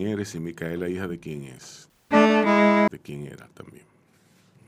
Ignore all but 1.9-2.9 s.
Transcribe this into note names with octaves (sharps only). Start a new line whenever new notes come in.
A3 D4
D4
G#3 E4